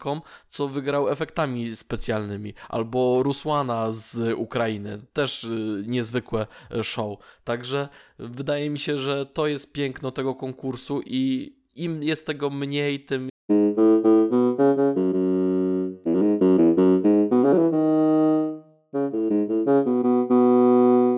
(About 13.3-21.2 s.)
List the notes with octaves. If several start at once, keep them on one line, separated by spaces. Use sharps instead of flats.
G#2
A2
A2
B2
C#3
C#3
F#2
F#2
E2
F#2
G#2
F#2
E2
F#2
G#2
B2
C#3
F#3
E3
D#3
C#3
A2
G#2
A2
C#3
B2
B2
B2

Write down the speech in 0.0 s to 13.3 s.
co wygrał efektami specjalnymi. Albo Rusłana z Ukrainy, też y, niezwykłe show. Także wydaje mi się, że to jest piękno tego konkursu i im jest tego mniej, tym